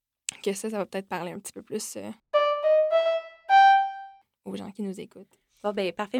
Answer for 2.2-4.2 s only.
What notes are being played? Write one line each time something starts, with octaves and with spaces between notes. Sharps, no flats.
D5
D#5
E5
G5